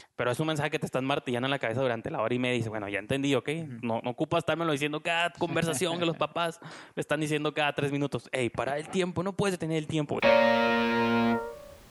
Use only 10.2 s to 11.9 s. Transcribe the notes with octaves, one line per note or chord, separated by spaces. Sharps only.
A#2 A#3 A#4 C#5 D5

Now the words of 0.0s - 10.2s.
Pero es un mensaje que te están martillando en la cabeza durante la hora y media y dices, bueno, ya entendí, ok, no, no ocupas estármelo diciendo cada conversación que los papás le están diciendo cada tres minutos, hey, para el tiempo, no puedes detener el tiempo,